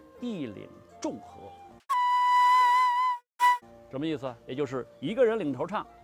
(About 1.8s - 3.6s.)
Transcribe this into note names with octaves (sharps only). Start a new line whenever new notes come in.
C#6
B5
B5